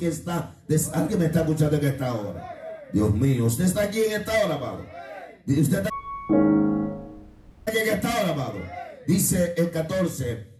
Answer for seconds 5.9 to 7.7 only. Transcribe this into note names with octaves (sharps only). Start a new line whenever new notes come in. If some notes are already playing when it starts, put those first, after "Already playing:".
Already playing: C#6
G#2 D#3 A#3 C#4